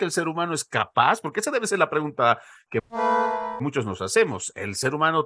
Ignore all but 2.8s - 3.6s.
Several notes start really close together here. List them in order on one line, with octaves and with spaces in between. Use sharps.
A#3 A3 B4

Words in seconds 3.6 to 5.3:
muchos nos hacemos. ¿El ser humano